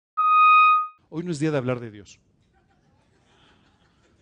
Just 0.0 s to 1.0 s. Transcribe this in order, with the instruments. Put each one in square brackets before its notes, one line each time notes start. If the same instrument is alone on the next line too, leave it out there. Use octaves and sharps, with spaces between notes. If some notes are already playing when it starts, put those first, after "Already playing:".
[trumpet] D#6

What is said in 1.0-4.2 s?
hoy no es día de hablar de Dios.